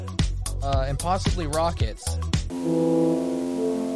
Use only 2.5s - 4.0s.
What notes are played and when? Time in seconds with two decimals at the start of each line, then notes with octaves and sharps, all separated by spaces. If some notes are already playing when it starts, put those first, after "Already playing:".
Already playing: F2
2.63 E3
3.54 A3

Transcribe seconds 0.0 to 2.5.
uh, and possibly rockets,